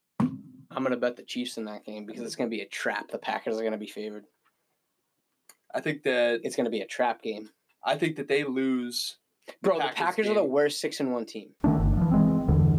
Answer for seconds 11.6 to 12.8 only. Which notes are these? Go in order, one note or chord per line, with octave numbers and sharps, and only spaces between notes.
D3 D#3 A3 D4
G1
E3 F3
E3 G#3 C4
E2 G2 D3 E3